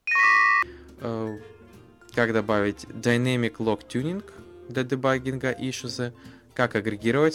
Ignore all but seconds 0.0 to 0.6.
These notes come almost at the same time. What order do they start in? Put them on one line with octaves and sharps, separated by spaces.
D#7 A#6 C#6 B6 D6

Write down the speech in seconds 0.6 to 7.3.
как добавить dynamic log tuning для дебагинга issues, как агрегировать